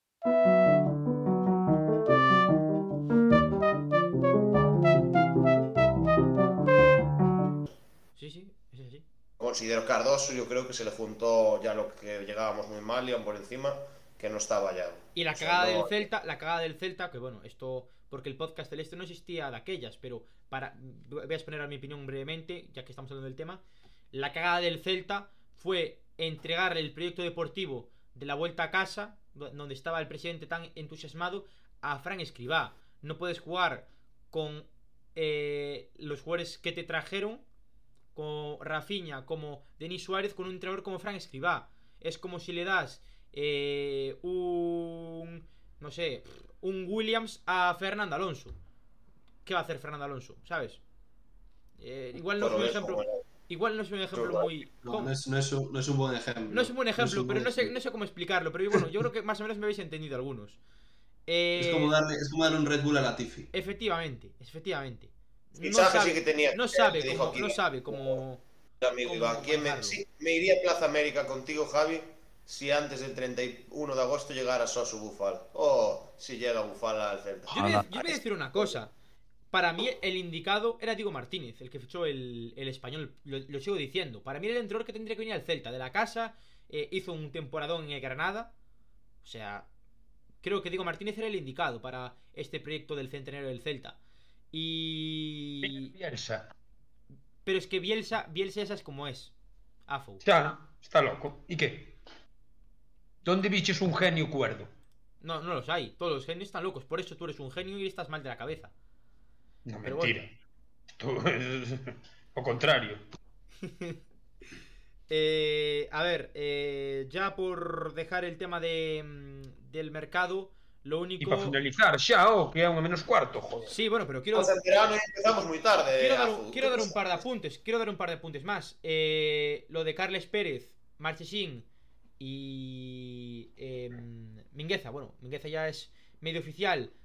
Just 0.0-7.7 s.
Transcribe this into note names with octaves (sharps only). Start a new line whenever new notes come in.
B3 E5
F#3
D3
D3
B3
F#3
F#3
D#3
A3
C3 D5
F#3
D#3
G3
D3
A#3
D#2 D5
G3
D#5
D3
F3 D5
C3
C#5
G#3
D2 D5
F3
E5
C3
E3 F5
C3
E5
A3
C2 E5
E3
D#5
C3
F#3 D5
D3
C5
D2
D2
F#3
D3